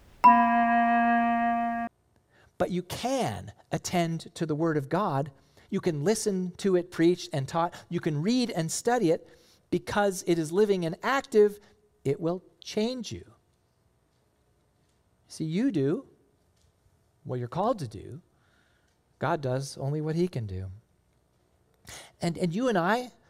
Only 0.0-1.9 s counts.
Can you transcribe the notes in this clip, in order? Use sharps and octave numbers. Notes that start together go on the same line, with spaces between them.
A#3 B5